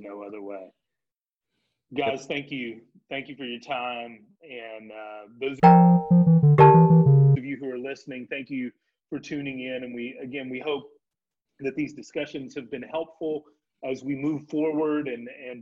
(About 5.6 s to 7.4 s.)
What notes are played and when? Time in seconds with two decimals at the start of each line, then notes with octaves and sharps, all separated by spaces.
5.63 F3 A#4 D5 G5 A#5
6.11 F3
6.26 E3
6.43 D3
6.58 D3 G4 A#4 D5 A5
6.74 E3
6.90 E3
7.06 C#3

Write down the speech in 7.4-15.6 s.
of you who are listening, thank you for tuning in. And we again we hope that these discussions have been helpful as we move forward and, and